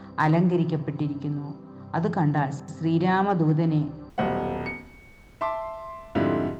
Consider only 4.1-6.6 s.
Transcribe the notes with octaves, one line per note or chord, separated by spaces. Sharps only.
D#1 B1 G3 C5 F#5
C#7
E5 A5 C6 D6
F2 G#2 D3 G3 E4 F4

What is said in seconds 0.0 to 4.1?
അലങ്കരിക്കപ്പെട്ടിരിക്കുന്നു. അത് കണ്ടാൽ ശ്രീരാമദൂതനെ